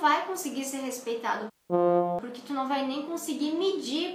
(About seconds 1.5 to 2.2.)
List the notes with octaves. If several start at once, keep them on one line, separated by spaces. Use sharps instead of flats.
F3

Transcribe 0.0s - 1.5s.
vai conseguir ser respeitado,